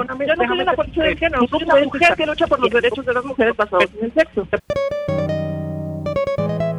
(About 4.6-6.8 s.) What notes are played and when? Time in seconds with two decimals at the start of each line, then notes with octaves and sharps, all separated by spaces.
4.70 D5
4.76 C#5
4.91 D5
5.08 F#2 D#3 G3 C#5
5.18 D5
5.29 D#5
6.06 D5
6.16 C#5
6.27 C#5
6.38 A2 E3 G#3 D5
6.49 D#5
6.60 E5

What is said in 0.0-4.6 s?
Yo no soy una policía del género. Soy una mujer que lucha por los derechos de las mujeres basados en el sexo.